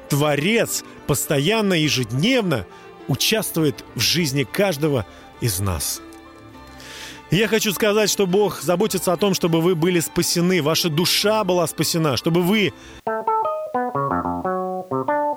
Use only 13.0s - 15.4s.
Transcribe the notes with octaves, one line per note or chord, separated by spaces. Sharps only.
A3
A4
D#5
B3
C#3
F2
F2
F#3
C3
D4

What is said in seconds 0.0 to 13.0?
Творец постоянно, ежедневно– участвует в жизни каждого из нас. Я хочу сказать, что Бог заботится о том, чтобы вы были спасены, ваша душа была спасена, чтобы вы